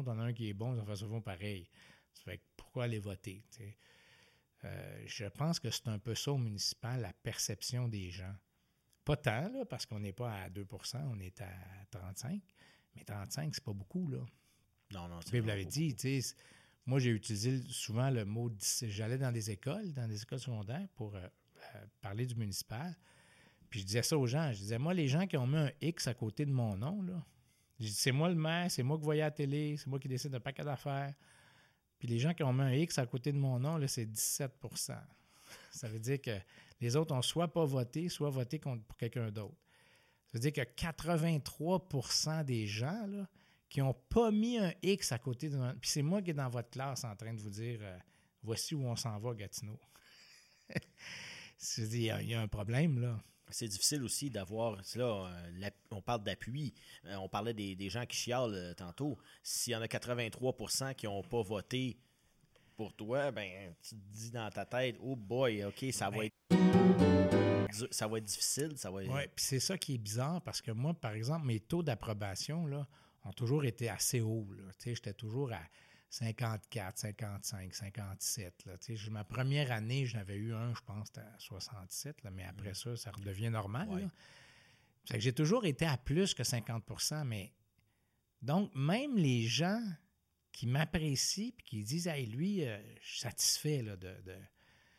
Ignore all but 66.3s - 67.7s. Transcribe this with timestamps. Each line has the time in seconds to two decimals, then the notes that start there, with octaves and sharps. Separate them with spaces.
66.50 F#3 B3 D#4 F#4
66.73 A#2 F#3 G4
66.99 F#2 D4 A4
67.31 G#2 G3 B3 D4 D#4 F4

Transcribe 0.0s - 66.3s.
T'en as un qui est bon, les affaires se font pareil. fait pourquoi aller voter? Euh, je pense que c'est un peu ça au municipal, la perception des gens. Pas tant, là, parce qu'on n'est pas à 2% on est à 35 mais 35 c'est pas beaucoup. Là. Non, non, c'est Vous l'avez dit, moi, j'ai utilisé souvent le mot. J'allais dans des écoles, dans des écoles secondaires pour euh, euh, parler du municipal. Puis je disais ça aux gens. Je disais, moi, les gens qui ont mis un X à côté de mon nom, là, je dis, c'est moi le maire, c'est moi qui voyais à la télé, c'est moi qui décide d'un paquet d'affaires. Puis les gens qui ont mis un X à côté de mon nom, là, c'est 17% Ça veut dire que les autres ont soit pas voté, soit voté pour quelqu'un d'autre. Ça veut dire que 83% des gens là, qui n'ont pas mis un X à côté de mon Puis c'est moi qui est dans votre classe en train de vous dire euh, voici où on s'en va, Gatineau. il y a un problème, là c'est difficile aussi d'avoir. Là, euh, on parle d'appui. Euh, on parlait des, gens qui chialent euh, tantôt. S'il y en a 83% qui n'ont pas voté pour toi, ben tu te dis dans ta tête, oh boy, ok, ça va ben,